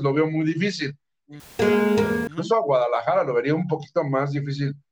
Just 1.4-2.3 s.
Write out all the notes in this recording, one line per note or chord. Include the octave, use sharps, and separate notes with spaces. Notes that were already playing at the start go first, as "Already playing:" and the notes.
G#3 A#3
E2 A#3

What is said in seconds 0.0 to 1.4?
lo veo muy difícil. Uh -huh.